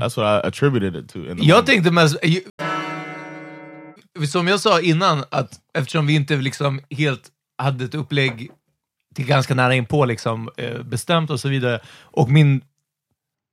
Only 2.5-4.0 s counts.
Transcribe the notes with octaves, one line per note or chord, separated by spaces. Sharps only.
D3 D#3 F#3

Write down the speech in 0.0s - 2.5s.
That's what I attributed it to. In the Jag moment. tänkte mest,